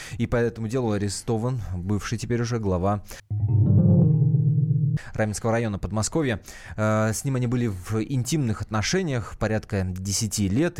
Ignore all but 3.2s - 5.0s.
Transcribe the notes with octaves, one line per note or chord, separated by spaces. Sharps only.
G#2
G2 A#2
G#2 C3
G2 A#2
D#3 G3
C#3 F3
C#3 F3
C3 D#3
A#2 C#3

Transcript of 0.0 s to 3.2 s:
И по этому делу арестован бывший теперь уже глава